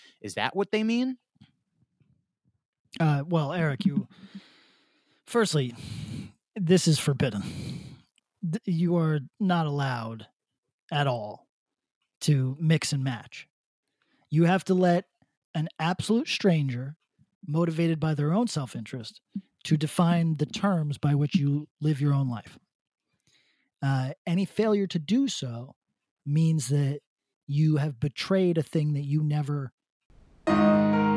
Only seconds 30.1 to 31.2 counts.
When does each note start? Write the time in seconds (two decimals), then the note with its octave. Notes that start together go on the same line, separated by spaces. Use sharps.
30.47 G#2 D#3 D#5
30.93 A#4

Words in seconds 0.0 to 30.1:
is that what they mean? Uh, well, Eric, you firstly, this is forbidden. You are not allowed at all to mix and match. You have to let an absolute stranger, motivated by their own self interest, to define the terms by which you live your own life. Uh, any failure to do so means that you have betrayed a thing that you never